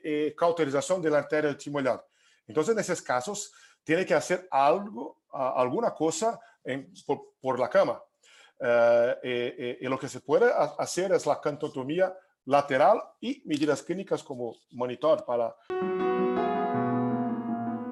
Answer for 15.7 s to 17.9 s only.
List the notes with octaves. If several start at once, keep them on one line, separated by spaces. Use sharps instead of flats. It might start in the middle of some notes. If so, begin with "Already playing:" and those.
Already playing: F#4
F#3
B3 F#4
F#3
G#3 F4 G#4
B3
B2
B3
A#3
A#3
A#2
B3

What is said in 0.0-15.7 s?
y cauterización de la arteria timoidal. Entonces en esos casos tiene que hacer algo, alguna cosa en- por, por la cama. Eh, eh, eh, y lo que se puede ha- hacer es la cantotomía lateral y medidas clínicas como monitor para,